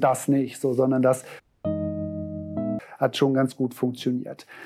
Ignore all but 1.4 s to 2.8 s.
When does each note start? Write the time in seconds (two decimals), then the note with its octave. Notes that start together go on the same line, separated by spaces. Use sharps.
1.65 F#2 E3 G#3 D#4 D#5
2.56 A#2 G#3 B3 D#4 E5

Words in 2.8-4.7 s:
hat schon ganz gut funktioniert.